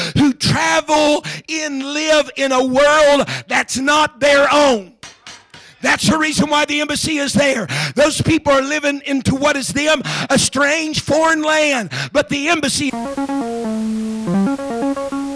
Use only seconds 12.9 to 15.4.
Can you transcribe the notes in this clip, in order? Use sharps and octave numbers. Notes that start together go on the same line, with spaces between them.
A#3
C#4
C#4
C#4
A#3
A3
F3
G3
C#4
C#4
A#3
C#4
C#4
C#4